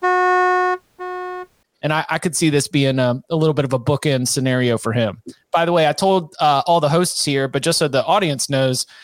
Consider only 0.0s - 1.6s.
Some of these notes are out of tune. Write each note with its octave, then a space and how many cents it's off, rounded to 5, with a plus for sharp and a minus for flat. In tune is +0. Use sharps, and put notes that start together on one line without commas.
F#4 -25
F#4 -30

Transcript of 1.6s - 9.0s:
And I, I could see this being a, a, little bit of a bookend scenario for him. By the way, I told uh, all the hosts here, but just so the audience knows,